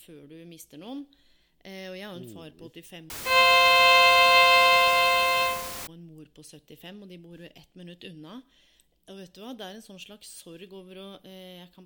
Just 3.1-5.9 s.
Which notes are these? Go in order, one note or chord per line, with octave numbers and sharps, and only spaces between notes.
C5 F5